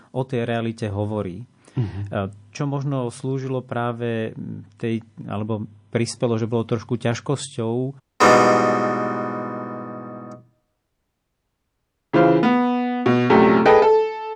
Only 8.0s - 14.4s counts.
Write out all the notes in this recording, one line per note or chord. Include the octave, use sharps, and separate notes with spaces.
G#2 B2 E3 G3
C#3 E3 F4 C5
B3
B2
A#1 F#2 C3 G3 A3
G#4 A4 B4 D#5 G5
A4